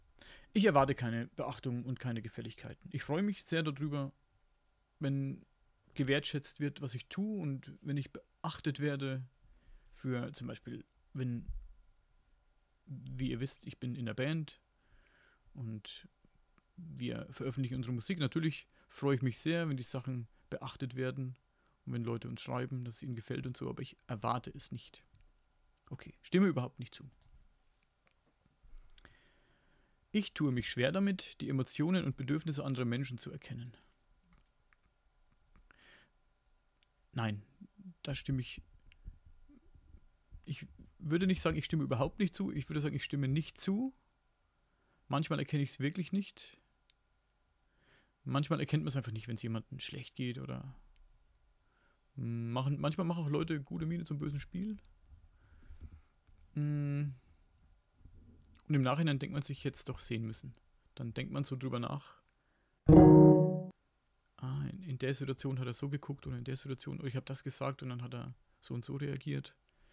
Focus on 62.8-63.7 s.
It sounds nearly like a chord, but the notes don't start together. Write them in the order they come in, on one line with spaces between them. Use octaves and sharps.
D#3 E3 F#3